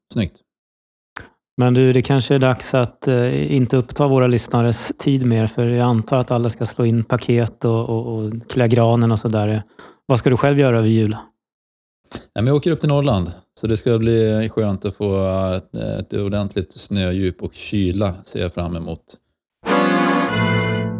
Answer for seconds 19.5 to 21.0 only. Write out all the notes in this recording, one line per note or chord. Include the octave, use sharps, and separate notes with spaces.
F3 G3 B3 C#4 D4 F4
A#1 A2 A3 B4 F#6 C7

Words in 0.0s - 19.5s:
Snyggt. Men du, det kanske är dags att eh, inte uppta våra lyssnares tid mer, för jag antar att alla ska slå in paket och, och, och klä granen och sådär. Vad ska du själv göra över jul? Ja, men jag åker upp till Norrland, så det ska bli skönt att få ett, ett ordentligt snödjup och kyla ser jag fram emot.